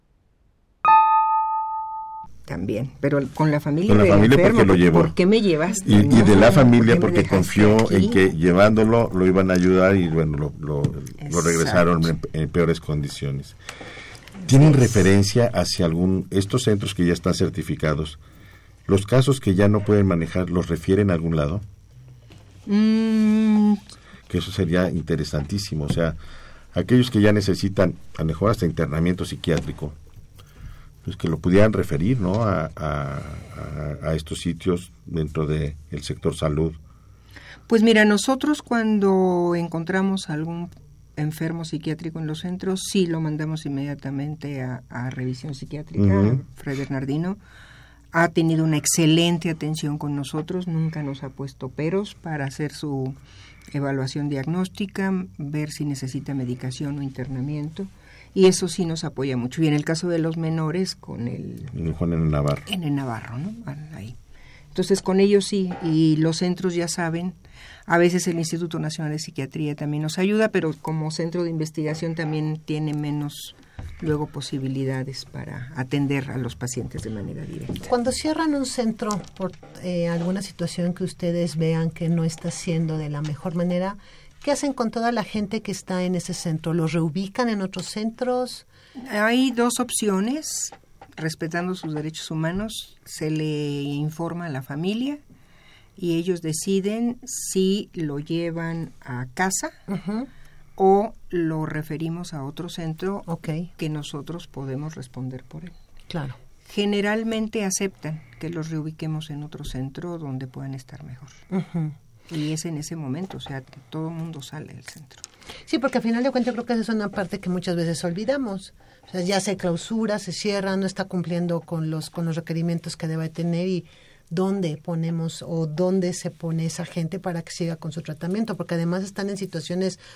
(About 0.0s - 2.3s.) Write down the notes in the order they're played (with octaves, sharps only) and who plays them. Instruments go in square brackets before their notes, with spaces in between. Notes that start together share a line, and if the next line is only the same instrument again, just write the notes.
[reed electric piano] A5 D#6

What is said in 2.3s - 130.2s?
También, pero con la familia Con la familia enfermo, porque lo llevó. ¿Por qué me llevaste? Y, y de la ¿por familia porque confió aquí? en que llevándolo lo iban a ayudar y bueno, lo, lo- lo regresaron en, en peores condiciones. ¿Tienen referencia hacia algún, estos centros que ya están certificados, los casos que ya no pueden manejar, los refieren a algún lado? Mm, Que eso sería interesantísimo. O sea, aquellos que ya necesitan, a lo mejor hasta internamiento psiquiátrico, pues que lo pudieran referir, ¿no? A, a- estos sitios dentro del sector salud. Pues mira, nosotros cuando encontramos algún enfermo psiquiátrico en los centros, sí lo mandamos inmediatamente a, a revisión psiquiátrica. Ujú. Fred Bernardino ha tenido una excelente atención con nosotros, nunca nos ha puesto peros para hacer su evaluación diagnóstica, ver si necesita medicación o internamiento, y eso sí nos apoya mucho. Y en el caso de los menores, con el en Juan en Navarro. en el Navarro, ¿no? Van Ahí. Entonces con ellos sí, y los centros ya saben, a veces el Instituto Nacional de Psiquiatría también nos ayuda, pero como centro de investigación también tiene menos luego posibilidades para atender a los pacientes de manera directa. Cuando cierran un centro por eh, alguna situación que ustedes vean que no está siendo de la mejor manera, ¿qué hacen con toda la gente que está en ese centro? ¿Los reubican en otros centros? Hay dos opciones, respetando sus derechos humanos, se le informa a la familia y ellos deciden si lo llevan a casa o lo referimos a otro centro que nosotros podemos responder por él. Claro. Generalmente aceptan que los reubiquemos en otro centro donde puedan estar mejor. Y es en ese momento, o sea, que todo el mundo sale del centro. Sí, porque al final de cuentas creo que esa es una parte que muchas veces olvidamos. O sea, ya se clausura, se cierra, no está cumpliendo con los con los requerimientos que debe tener y dónde ponemos o dónde se pone esa gente para que siga con su tratamiento, porque además están en situaciones